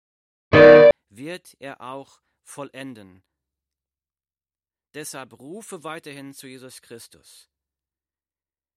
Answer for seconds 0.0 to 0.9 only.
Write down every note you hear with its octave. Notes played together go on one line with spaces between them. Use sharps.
D#3 B3 D5